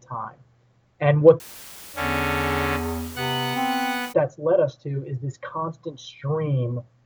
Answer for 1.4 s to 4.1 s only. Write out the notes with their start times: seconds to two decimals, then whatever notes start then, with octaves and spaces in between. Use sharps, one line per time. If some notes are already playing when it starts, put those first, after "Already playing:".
1.96 E2 D3 C#4
3.16 C3 B3 F#5 F#6
3.56 C4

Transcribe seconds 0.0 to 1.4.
time. And what